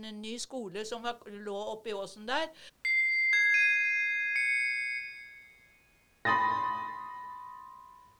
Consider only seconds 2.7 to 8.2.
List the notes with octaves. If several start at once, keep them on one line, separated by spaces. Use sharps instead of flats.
C7
G#6
D#7
C#7
B5 C6 D#6 A6 A#6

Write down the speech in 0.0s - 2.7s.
ny skole som lå oppe i åsen der.